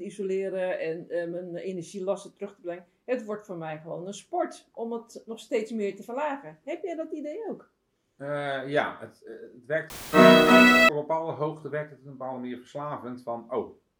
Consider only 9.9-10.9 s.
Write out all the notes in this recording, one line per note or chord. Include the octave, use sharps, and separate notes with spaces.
D#3 F#3 B3 E5
F#3 B3 E5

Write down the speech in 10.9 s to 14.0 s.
op een bepaalde hoogte, werkt het op een bepaalde manier verslavend van, oh,